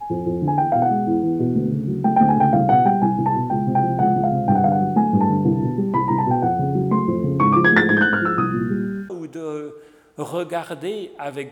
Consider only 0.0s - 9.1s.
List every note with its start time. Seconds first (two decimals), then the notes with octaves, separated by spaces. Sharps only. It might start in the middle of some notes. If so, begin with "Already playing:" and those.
Already playing: G#5
0.10 F2
0.26 F2
0.42 D3
0.47 G#5
0.58 E2 G5
0.72 B2 F5
0.82 F#5
0.90 G#3
1.06 E2
1.23 E2
1.39 B2
1.55 D2
1.72 C#3
1.88 F#3
2.04 A3 G5
2.16 D2 G5
2.28 G#5
2.37 C#3 G5
2.53 C2 F5
2.69 B2 F#5
2.85 G3 G5
3.02 C2 G#5
3.18 C2
3.26 A5
3.35 B2
3.50 C#2 G5
3.67 C3
3.75 G5
3.82 F3
3.99 C#2 F#5
4.15 C#2
4.24 F5
4.31 C3
4.48 G2 G5
4.55 F#5
4.64 D3 F5
4.72 F#5
4.80 F#3
4.96 A3 G#5
5.13 G2
5.21 A5
5.29 D3
5.45 C2
5.62 B2
5.78 G3
5.94 C2 B5
6.08 C2 A#5
6.18 A5
6.26 B2 G5
6.42 F2 F#5
6.59 C#3
6.75 F#3
6.91 A3 C6
7.07 F2
7.24 C#3
7.40 G#2 C#6
7.52 F3 D6
7.64 G#6
7.72 A3 A6
7.89 G#2 G#6
7.97 G6
8.01 G#2 F#6
8.13 F6
8.21 F3 E6
8.37 C2 D#6
8.54 A#2
8.70 G3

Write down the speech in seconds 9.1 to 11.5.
ou de regarder avec